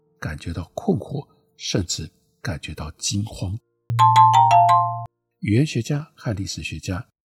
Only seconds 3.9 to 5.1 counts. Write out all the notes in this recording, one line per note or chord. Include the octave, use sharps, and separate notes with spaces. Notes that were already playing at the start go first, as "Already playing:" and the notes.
Already playing: A#2
A5 C6
A5 C6
G5 A#5
F5 A5
A5 C6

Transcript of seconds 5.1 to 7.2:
语言学家和历史学家